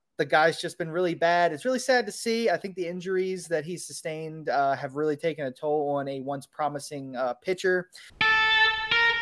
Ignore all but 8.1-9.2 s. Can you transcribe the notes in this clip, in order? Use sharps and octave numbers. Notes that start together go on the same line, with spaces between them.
A4
A#4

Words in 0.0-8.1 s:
the guy's just been really bad. It's really sad to see. I think the injuries that he's sustained uh, have really taken a toll on a once promising uh, pitcher.